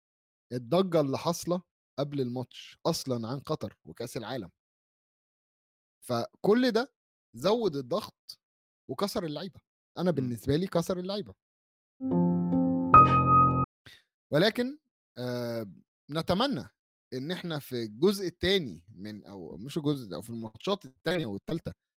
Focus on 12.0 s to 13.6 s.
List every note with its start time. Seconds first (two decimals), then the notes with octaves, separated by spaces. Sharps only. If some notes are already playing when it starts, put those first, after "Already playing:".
Already playing: C4
12.11 F3
12.52 C4
12.93 F1 D#6